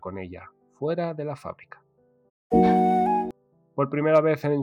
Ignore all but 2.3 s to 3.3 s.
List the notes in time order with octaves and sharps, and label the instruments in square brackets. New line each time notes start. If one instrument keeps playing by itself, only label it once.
[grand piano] F#3 A#3 D#4 A#4 [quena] F#5
[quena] G#5